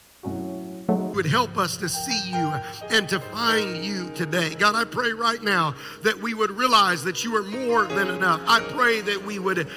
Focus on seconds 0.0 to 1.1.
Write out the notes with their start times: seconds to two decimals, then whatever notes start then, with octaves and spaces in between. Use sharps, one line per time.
0.23 A2 F#3 C#4 F#4
0.89 F#3 G#3 A3 D#4 F#4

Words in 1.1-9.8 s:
would help us to see you and to find you today. God, I pray right now that we would realize that you are more than enough. I pray that we would